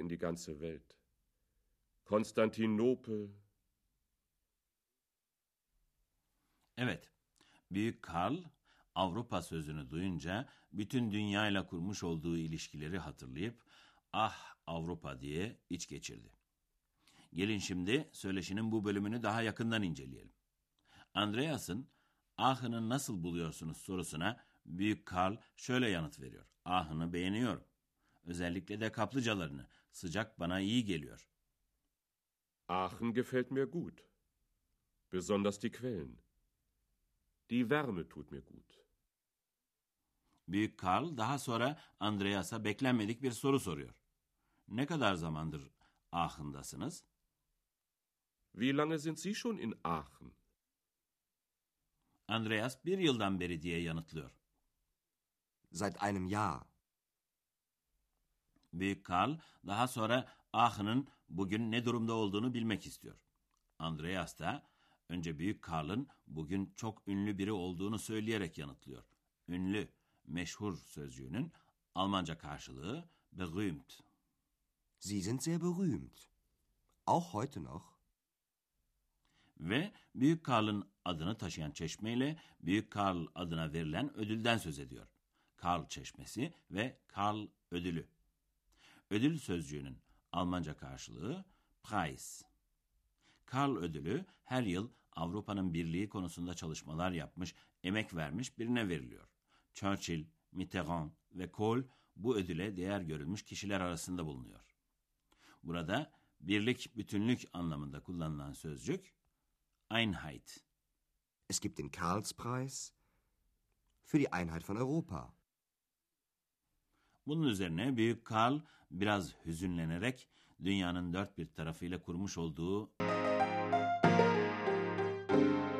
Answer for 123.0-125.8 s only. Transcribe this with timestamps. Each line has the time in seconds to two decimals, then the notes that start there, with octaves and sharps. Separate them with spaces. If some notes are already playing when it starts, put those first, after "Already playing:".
Already playing: G#2 F3 G#3 C4
123.08 D#5
123.24 D#5
123.40 G5
123.72 F5
124.03 G#2 F3 A#3 F5
124.19 A#4
124.35 G#4
124.66 G4
124.98 G4
125.29 G2 D3 G#3 C4 G4